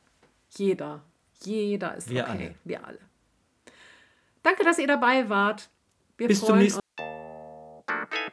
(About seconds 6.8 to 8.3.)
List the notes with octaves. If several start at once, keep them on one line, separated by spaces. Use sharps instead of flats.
D#2 A5
F3 A3 A#3 D4 F#4
D#4 E4 A4 B4 F5 G#5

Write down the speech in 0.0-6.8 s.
Jeder. Jeder ist Wir okay. alle. Wir alle. Danke, dass ihr dabei wart. Wir Bis freuen uns.